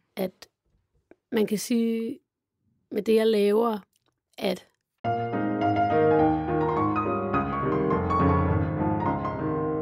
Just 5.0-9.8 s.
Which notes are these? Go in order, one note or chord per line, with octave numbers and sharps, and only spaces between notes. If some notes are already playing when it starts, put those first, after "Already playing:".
A#2 F5
G#3 C4 D#4
G#2 F5
F5
D#3 A#3 D#4
G#5
D#2 G5
D#3 A#3 F4
A#5
C6
G#2 C#6
D#6
G3 C#4 F4
C#2 D#6
C#6
C3 D#3 G3
C6
F1 C6
C#6
F2 C#3
C#6
G#1
G#2 F3
A#5
C#2 C6
C6
C3 D#3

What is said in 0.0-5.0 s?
at man kan sige, med det jeg laver, at